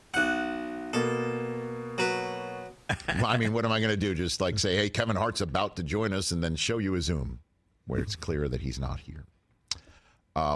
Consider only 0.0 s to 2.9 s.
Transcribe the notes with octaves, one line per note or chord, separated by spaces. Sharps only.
B1 F#5 F#6
B2 A#3 A4
F#3 B4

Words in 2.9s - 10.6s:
I mean, what am I going to do? Just like say, hey, Kevin Hart's about to join us, and then show you a Zoom where it's clear that he's not here. Uh,